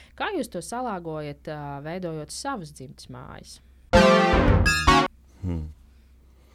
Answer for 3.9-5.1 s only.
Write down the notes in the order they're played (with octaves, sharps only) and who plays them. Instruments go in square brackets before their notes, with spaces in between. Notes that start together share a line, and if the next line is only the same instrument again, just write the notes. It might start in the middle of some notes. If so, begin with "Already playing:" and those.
[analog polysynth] F3 A3 G4 [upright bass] G3 F4 [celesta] C5
[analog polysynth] E2 G2 [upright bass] E3 D4
[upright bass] G1 D#2
[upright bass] D#2 [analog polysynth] D#6 F6 A6 [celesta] G#6 E7
[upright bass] D#3 [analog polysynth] A#3 C#4 F#4 [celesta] C#6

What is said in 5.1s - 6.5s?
Hmm.